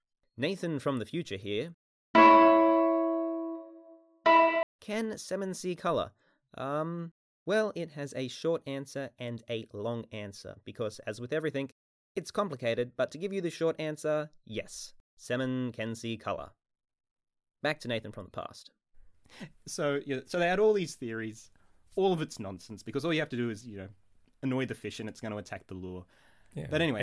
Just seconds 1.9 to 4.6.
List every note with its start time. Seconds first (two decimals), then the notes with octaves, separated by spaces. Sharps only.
2.15 E4 C#5
4.26 E4 B5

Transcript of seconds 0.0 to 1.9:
Nathan from the future here.